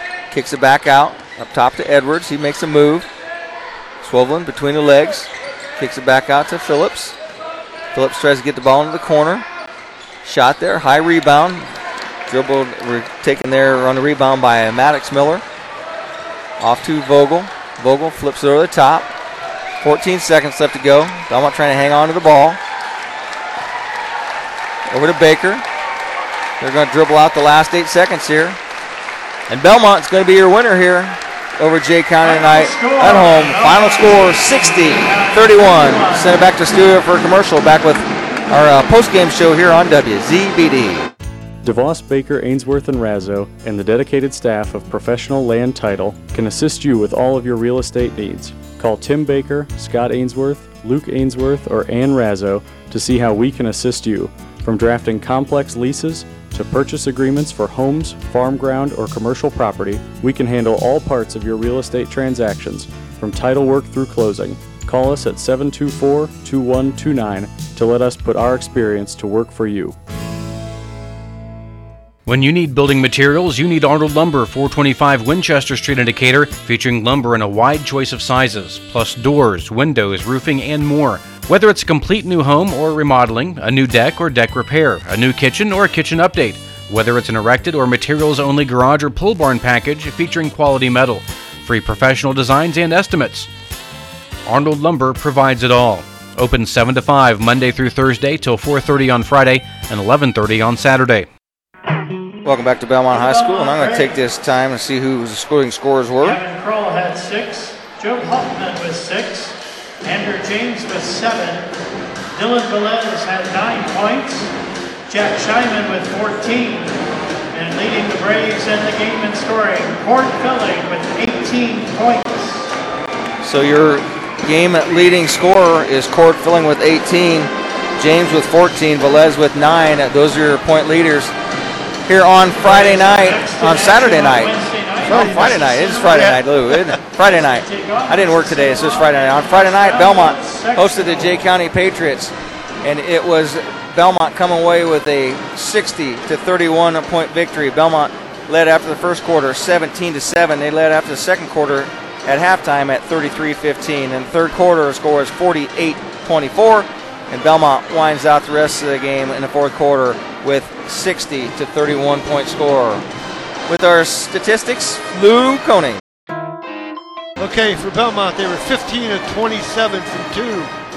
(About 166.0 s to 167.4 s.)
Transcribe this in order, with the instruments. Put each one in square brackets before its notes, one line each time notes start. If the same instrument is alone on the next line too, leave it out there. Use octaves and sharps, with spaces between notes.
[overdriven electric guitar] D#3 [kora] E4 F4
[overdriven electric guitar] D#4 C5
C6
E5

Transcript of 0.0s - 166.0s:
Kicks it back out. Up top to Edwards. He makes a move. Swovelin between the legs. Kicks it back out to Phillips. Phillips tries to get the ball into the corner. Shot there. High rebound. Dribbled, re- taken there on the rebound by Maddox Miller. Off to Vogel. Vogel flips it over the top. 14 seconds left to go. Bellmont trying to hang on to the ball. Over to Baker. They're going to dribble out the last eight seconds here. And Bellmont's going to be your winner here over Jay County tonight at home. Final score 60 31. Send it back to studio for a commercial. Back with our uh, post game show here on WZBD. DeVos Baker, Ainsworth, and Razzo, and the dedicated staff of Professional Land Title can assist you with all of your real estate needs. Call Tim Baker, Scott Ainsworth, Luke Ainsworth, or Ann Razzo to see how we can assist you. From drafting complex leases to purchase agreements for homes, farm ground, or commercial property, we can handle all parts of your real estate transactions, from title work through closing. Call us at 724 2129 to let us put our experience to work for you. When you need building materials, you need Arnold Lumber, 425 Winchester Street in Decatur, featuring lumber in a wide choice of sizes, plus doors, windows, roofing, and more. Whether it's a complete new home or remodeling, a new deck or deck repair, a new kitchen or a kitchen update, whether it's an erected or materials only garage or pull barn package featuring quality metal, free professional designs and estimates. Arnold Lumber provides it all. Open 7 to 5 Monday through Thursday till 4:30 on Friday and 11:30 on Saturday. Welcome back to Bellmont High School, and I'm going to take this time and see who the scoring scores were. Kevin Kroll had six. Joe Huffman with six. Andrew James with seven. Dylan Velez had nine points. Jack Scheinman with 14. And leading the Braves in the game in scoring, Court Filling with 18 points. So your game leading scorer is Cord filling with 18, James with 14, Velez with 9. Those are your point leaders here on Friday night, on Saturday night. Oh, Friday night. It is Friday night, Lou. Friday night. I didn't work today, it's Friday night. On Friday night, Bellmont hosted the Jay County Patriots, and it was Bellmont coming away with a 60 to 31 point victory. Bellmont led after the first quarter, 17 to 7. They led after the second quarter at halftime at 33-15. And third quarter score is 48-24. And Bellmont winds out the rest of the game in the fourth quarter with 60 to 31 point score. With our statistics, Lou Koning.